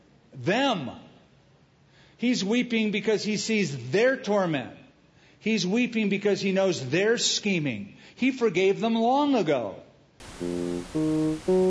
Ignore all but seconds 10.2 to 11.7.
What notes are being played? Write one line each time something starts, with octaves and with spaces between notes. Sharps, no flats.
F2
D#3
F#3